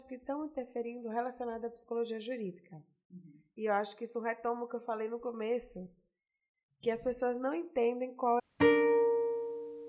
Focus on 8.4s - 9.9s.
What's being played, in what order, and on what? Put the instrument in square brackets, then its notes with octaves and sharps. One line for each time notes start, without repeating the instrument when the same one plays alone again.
[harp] D4 A#4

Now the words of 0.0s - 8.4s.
que estão interferindo relacionadas à psicologia jurídica. E eu acho que isso retoma o que eu falei no começo, que as pessoas não entendem qual